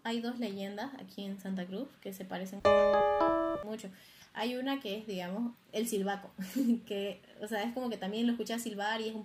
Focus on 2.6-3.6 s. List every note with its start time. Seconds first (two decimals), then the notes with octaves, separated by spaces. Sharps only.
2.65 G#3 D5
2.93 G#4
3.21 E4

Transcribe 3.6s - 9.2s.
mucho. Hay una que es, digamos, el silbaco, que, o sea, es como que también lo escuchas silbar y es un